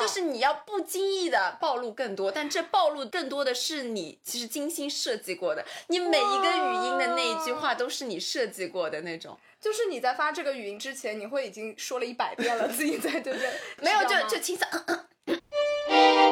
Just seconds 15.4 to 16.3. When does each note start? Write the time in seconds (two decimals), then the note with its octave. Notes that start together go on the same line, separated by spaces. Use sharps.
15.53 D5
15.88 D#4 G4 A#4 B4 F5 G5